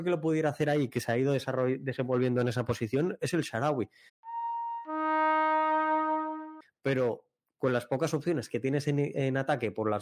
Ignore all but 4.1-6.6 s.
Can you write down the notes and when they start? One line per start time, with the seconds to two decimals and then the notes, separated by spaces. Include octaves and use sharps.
4.26 A#5
4.88 D#4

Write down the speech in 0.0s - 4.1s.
que lo pudiera hacer ahí, que se ha ido desenvolviendo en esa posición, es el Sharawi.